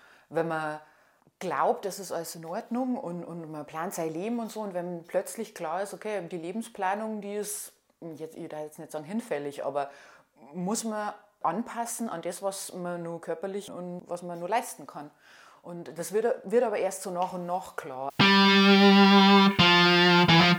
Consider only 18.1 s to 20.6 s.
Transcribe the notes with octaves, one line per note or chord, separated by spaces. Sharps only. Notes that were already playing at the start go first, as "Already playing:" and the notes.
G3
F3
E3
F3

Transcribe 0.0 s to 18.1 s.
wenn man glaubt, das ist alles in Ordnung und, und man plant sein Leben und so. Und wenn plötzlich klar ist, okay, die Lebensplanung, die ist, jetzt, ich da jetzt nicht sagen hinfällig, aber muss man anpassen an das, was man nur körperlich und was man nur leisten kann. Und das wird, wird aber erst so nach und nach klar.